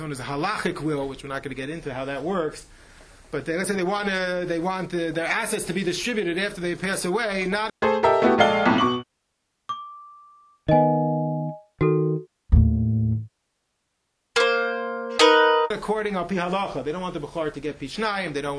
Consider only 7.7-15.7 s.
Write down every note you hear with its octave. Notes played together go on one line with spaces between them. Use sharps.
A3 G#4 A4 C5
G4 A4 A#4 D#5 E5
A3 B3 E4 F#4 G4
A#1 G#3 A4 D5 F5 G7
B1 F2 A2
B2 C#6 D6 F#7
D6
D#3 B3 D#5 G#5
D#3 F#4 A4
D#2 A2
A#3 C5
D#4 A#4 B4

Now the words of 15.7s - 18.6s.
according to pi halacha. They don't want the bukhar to get pishnayim. They don't